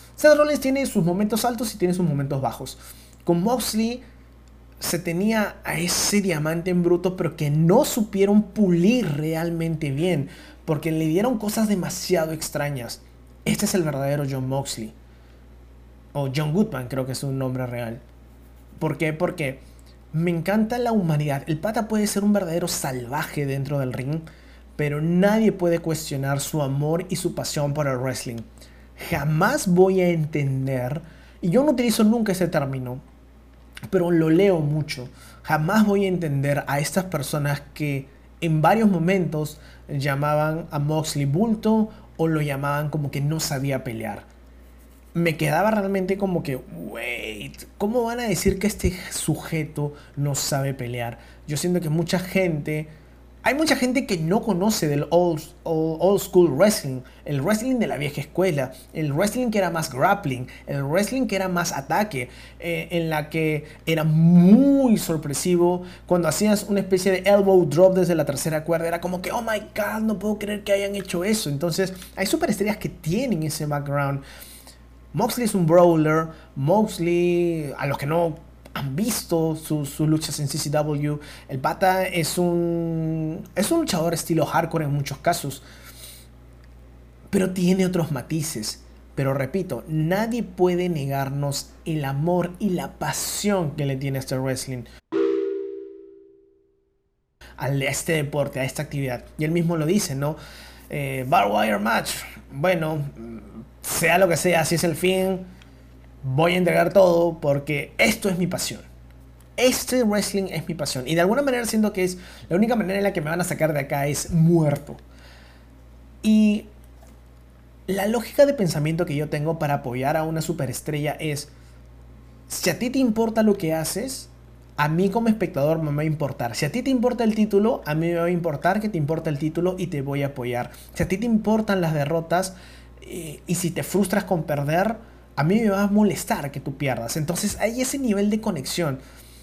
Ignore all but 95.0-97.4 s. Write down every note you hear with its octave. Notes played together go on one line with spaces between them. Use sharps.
E4 G4 G#4 A#4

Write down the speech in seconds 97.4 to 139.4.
a este deporte, a esta actividad. Y él mismo lo dice, ¿no? Eh, Wire Match. Bueno, sea lo que sea, si es el fin, voy a entregar todo porque esto es mi pasión este wrestling es mi pasión. Y de alguna manera siento que es la única manera en la que me van a sacar de acá es muerto. Y la lógica de pensamiento que yo tengo para apoyar a una superestrella es, si a ti te importa lo que haces, a mí como espectador me va a importar. Si a ti te importa el título, a mí me va a importar que te importa el título y te voy a apoyar. Si a ti te importan las derrotas eh, y si te frustras con perder, a mí me va a molestar que tú pierdas. Entonces hay ese nivel de conexión.